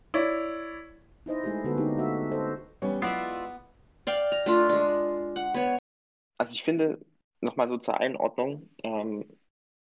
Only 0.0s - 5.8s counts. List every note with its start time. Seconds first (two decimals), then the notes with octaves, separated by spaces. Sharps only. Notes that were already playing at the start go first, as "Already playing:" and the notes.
0.14 E4 C#5 D5
1.26 D#4 E4 C5 D#5
1.44 G#3 A3 E4 G4 G#4
1.64 D3 B3 F#4 A4 B4
1.77 A#3 C#4 D#4 G4
1.98 A3 F#4 E5
2.31 A4 C5 D#5
2.82 E3 G3 B3 C#4 C#5
3.02 F#3 G#3 B3 E4 F4 B4 D5 E5
4.07 D5 F5 G5
4.32 A#5
4.46 A3 D4 F4
4.69 G#3 D4
5.36 F#5
5.54 B3 C#5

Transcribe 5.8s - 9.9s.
also ich finde, nochmal so zur Einordnung, ähm,